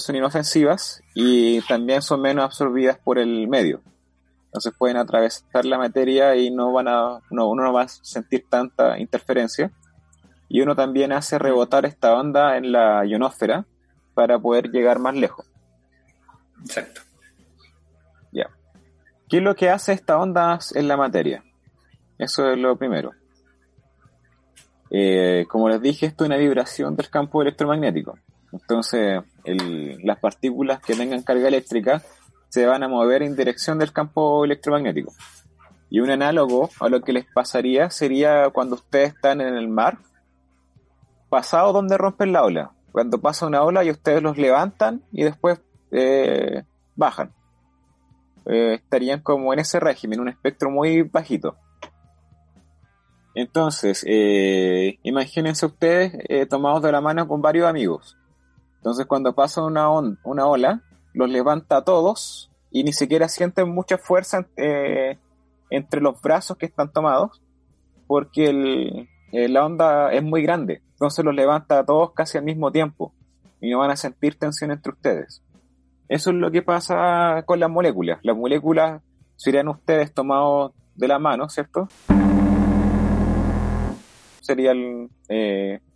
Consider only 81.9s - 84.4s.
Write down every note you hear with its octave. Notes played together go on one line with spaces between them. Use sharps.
E1 G3 G#3 D4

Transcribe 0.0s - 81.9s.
son inofensivas y también son menos absorbidas por el medio. Entonces pueden atravesar la materia y no van a, no, uno no va a sentir tanta interferencia y uno también hace rebotar esta onda en la ionosfera para poder llegar más lejos. Exacto. Ya. ¿Qué es lo que hace esta onda en la materia? Eso es lo primero. Eh, como les dije, esto es una vibración del campo electromagnético. Entonces, las partículas que tengan carga eléctrica se van a mover en dirección del campo electromagnético. Y un análogo a lo que les pasaría sería cuando ustedes están en el mar pasado donde rompen la ola. Cuando pasa una ola y ustedes los levantan y después eh, bajan. Eh, estarían como en ese régimen, un espectro muy bajito. Entonces, eh, imagínense ustedes tomados de la mano con varios amigos. Entonces, cuando pasa una, una ola, los levanta a todos y ni siquiera sienten mucha fuerza entre los brazos que están tomados, porque la onda es muy grande. Entonces los levanta a todos casi al mismo tiempo y no van a sentir tensión entre ustedes. Eso es lo que pasa con las moléculas. Las moléculas serían ustedes tomados de la mano, ¿cierto?